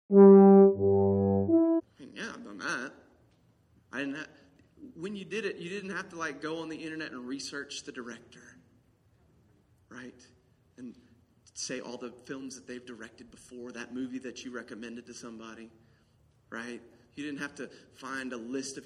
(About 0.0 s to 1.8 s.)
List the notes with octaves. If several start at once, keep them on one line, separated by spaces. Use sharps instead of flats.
G3
G2
E4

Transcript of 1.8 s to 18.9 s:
I mean, yeah, I've done that. I didn't have, when you did it, you didn't have to like go on the internet and research the director, right? And say all the films that they've directed before that movie that you recommended to somebody, right? You didn't have to find a list of